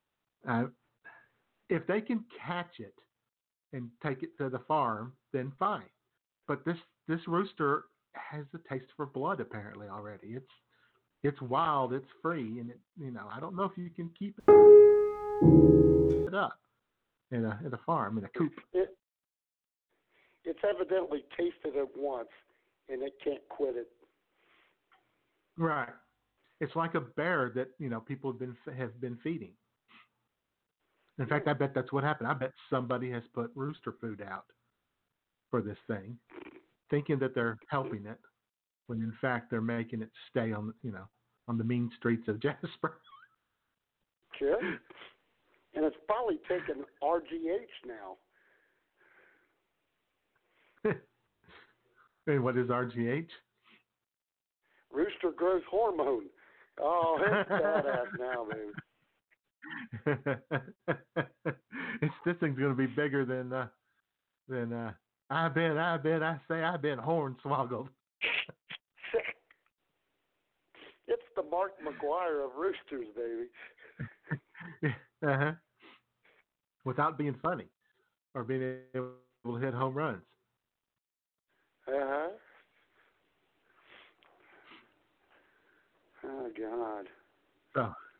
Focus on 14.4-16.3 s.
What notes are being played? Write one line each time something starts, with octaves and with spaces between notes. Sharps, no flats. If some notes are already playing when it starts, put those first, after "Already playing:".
G#4
D#2 C#3 E3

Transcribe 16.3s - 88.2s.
it up in a in a farm in a coop. It it's evidently tasted it once, and it can't quit it. Right. It's like a bear that you know people have been have been feeding. In fact, I bet that's what happened. I bet somebody has put rooster food out for this thing, thinking that they're helping it, when in fact they're making it stay on you know on the mean streets of Jasper. Sure. And it's probably taken RGH now. and what is RGH? Rooster growth hormone. Oh, it's badass now, baby. it's this thing's going to be bigger than uh, than uh, I bet. I bet. I say I've been hornswoggled. It's the Mark McGwire of roosters, baby. uh-huh. Without being funny or being able to hit home runs. Uh huh. Oh God. So,